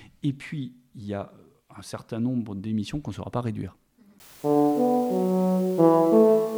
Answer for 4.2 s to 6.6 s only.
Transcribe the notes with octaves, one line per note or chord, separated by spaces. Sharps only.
D3
B3
F#3
E3
A3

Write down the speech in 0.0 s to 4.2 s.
Et puis, il y a un certain nombre d'émissions qu'on ne saura pas réduire.